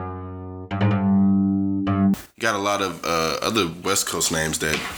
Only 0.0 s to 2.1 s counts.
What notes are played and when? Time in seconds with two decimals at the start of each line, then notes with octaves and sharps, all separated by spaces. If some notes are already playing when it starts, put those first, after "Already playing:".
Already playing: F#2
0.71 G2
0.81 G#2
0.91 G2
1.87 G2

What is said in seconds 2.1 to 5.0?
you got a lot of uh, other West Coast names that